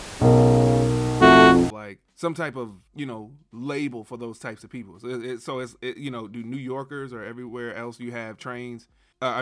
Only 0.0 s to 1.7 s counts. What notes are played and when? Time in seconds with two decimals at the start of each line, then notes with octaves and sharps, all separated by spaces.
0.21 B1 C#3 A#4
1.21 F2 A3 F#4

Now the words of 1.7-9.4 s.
like some type of you know label for those types of people. So, it, it- so it's it, you know, do New Yorkers or everywhere else you have trains? Uh, I